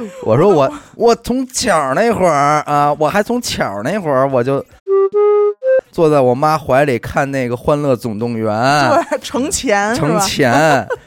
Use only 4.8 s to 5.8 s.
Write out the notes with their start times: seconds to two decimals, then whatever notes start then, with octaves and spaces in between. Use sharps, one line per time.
4.88 G4
5.13 G#4
5.64 C5